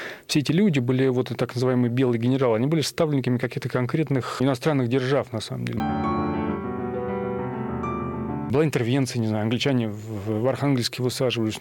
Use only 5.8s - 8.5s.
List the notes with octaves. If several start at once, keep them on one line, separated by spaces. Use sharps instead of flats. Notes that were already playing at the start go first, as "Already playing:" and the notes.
Already playing: E2 D3 A3 G5
F#2
F3 C#6
D3
A3
G3
B2
B2
B3
G3
B2
C3
A3
E2
F3 D6
C3
A3
D3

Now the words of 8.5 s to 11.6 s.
Была интервенция, не знаю, англичане в, в Архангельске высаживались.